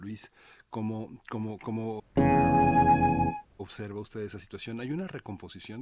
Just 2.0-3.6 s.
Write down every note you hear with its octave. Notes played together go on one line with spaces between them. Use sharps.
F1 E2 C#3 G#5